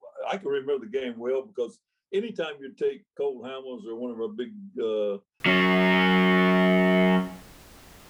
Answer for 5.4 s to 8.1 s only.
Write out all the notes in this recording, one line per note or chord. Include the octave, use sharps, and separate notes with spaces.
F#3 C#4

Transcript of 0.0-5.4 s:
I can remember the game well because anytime you take Cole Hamels or one of our big uh,